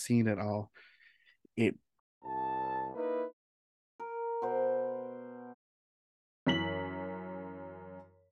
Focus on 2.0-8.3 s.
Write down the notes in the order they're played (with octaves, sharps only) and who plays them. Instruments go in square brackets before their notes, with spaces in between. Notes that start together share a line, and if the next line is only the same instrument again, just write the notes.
[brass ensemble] C2 A5
A#3 D#4 E4 B4
[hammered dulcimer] A#4
B2 C5
[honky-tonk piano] F#2 E3 B6 F#7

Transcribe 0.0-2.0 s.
scene at all it